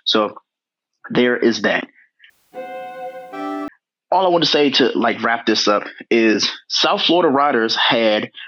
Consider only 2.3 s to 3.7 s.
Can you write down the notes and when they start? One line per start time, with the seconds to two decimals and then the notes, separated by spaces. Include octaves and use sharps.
2.53 C5 F#5
3.32 D4 G4 D5 E5 G5